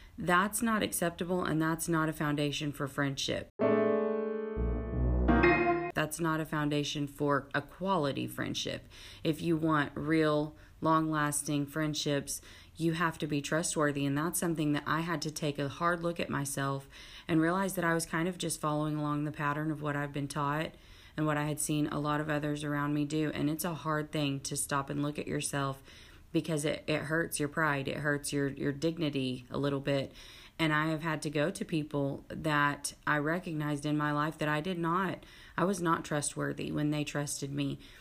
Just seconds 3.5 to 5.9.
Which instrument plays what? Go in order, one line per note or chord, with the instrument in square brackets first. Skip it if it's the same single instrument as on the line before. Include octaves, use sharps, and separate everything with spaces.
[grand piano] G#3 A3 D4
[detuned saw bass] A#1
B1
[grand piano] D#3 A#3
[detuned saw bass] F4 [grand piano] A#6 C7 D#7